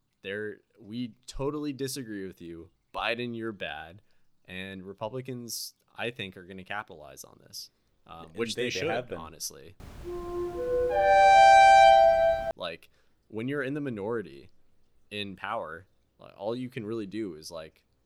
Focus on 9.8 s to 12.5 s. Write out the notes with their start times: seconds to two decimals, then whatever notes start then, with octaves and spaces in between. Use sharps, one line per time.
10.04 F4
10.57 B4
10.91 D5 G5
11.32 E5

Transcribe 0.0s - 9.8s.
there we totally disagree with you. Biden, you're bad. And Republicans, I think, are going to capitalize on this, um, which they, they should, honestly.